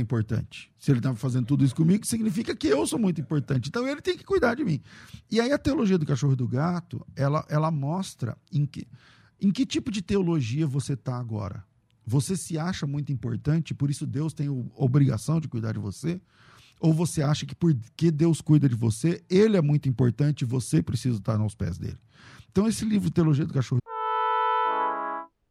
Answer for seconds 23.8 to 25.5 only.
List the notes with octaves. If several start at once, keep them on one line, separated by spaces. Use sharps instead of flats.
A4 B4
G#3 C#4 E4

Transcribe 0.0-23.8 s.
importante. Se ele está fazendo tudo isso comigo, significa que eu sou muito importante. Então ele tem que cuidar de mim. E aí a teologia do cachorro e do gato, ela, ela mostra em que, em que tipo de teologia você está agora. Você se acha muito importante, por isso Deus tem a obrigação de cuidar de você? Ou você acha que porque Deus cuida de você, ele é muito importante e você precisa estar aos pés dele? Então, esse livro Teologia do Cachorro